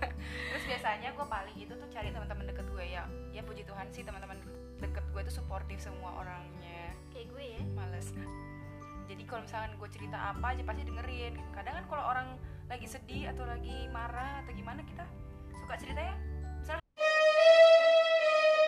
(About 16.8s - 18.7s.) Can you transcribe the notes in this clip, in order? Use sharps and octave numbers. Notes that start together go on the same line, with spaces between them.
D#5
E5
E5
D#5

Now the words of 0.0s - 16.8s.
Terus biasanya gue paling itu tuh cari teman-teman deket gue ya. Ya puji Tuhan sih teman-teman deket gue tuh suportif semua orangnya. Kayak gue ya. Males. Jadi kalau misalkan gue cerita apa aja pasti dengerin. Kadang kan kalau orang lagi sedih atau lagi marah atau gimana kita suka cerita ya. Misalnya